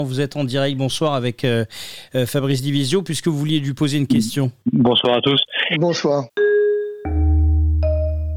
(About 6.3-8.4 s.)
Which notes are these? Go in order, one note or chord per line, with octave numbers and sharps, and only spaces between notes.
G#4
D#2
D#5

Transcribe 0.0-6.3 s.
Vous êtes en direct. Bonsoir avec euh, euh, Fabrice Divisio, puisque vous vouliez lui poser une question. Bonsoir à tous. Bonsoir.